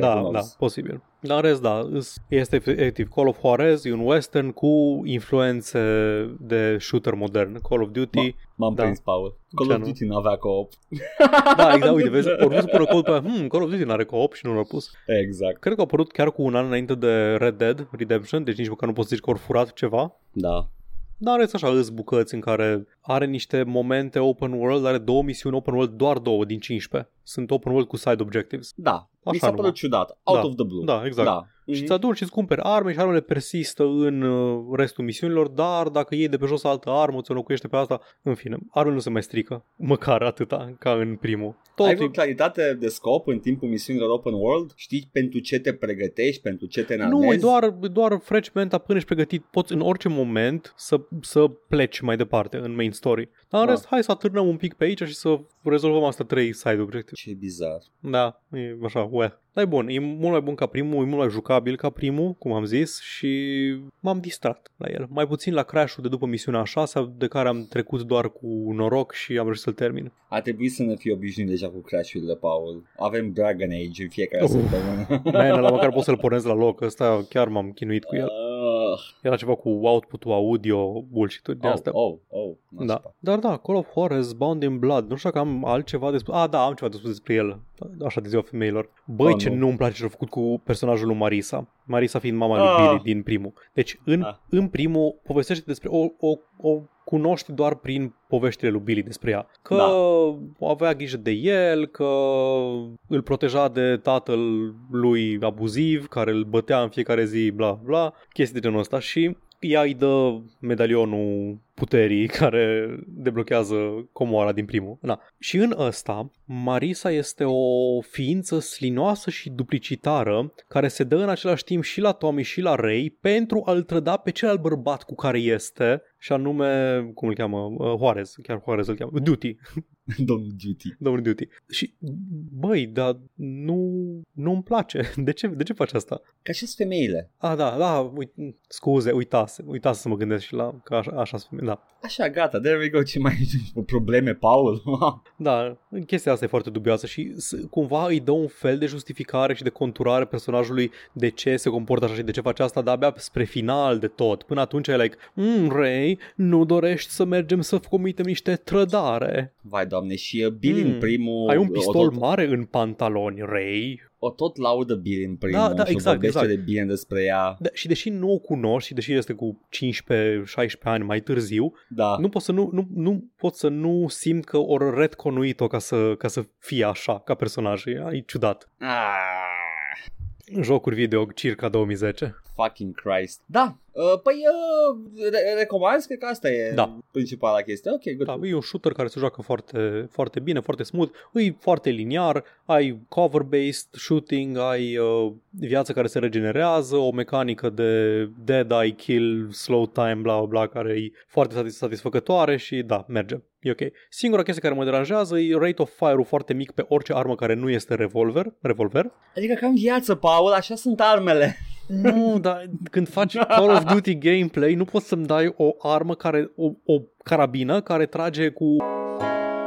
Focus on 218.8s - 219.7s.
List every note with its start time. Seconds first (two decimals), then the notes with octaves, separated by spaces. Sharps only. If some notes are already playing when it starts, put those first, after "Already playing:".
Already playing: G#3 C#4 F#4 B4
219.20 G#3 C#4 E4